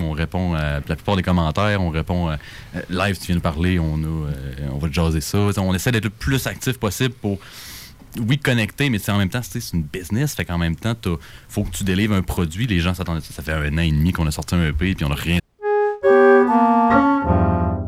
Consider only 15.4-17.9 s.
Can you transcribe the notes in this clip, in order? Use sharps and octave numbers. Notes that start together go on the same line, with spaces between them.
G#4
B3 G4 C#5
A#3 A5
C#4
E2 G2 F3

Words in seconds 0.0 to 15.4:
On répond à la plupart des commentaires. On répond à live, tu viens de parler, on, on va te jaser ça. On essaie d'être le plus actif possible pour. Oui, connecter, mais en même temps, c'est une business. Fait qu'en même temps, il faut que tu délivres un produit. Les gens s'attendent à ça. Ça fait un an et demi qu'on a sorti un EP, puis on n'a rien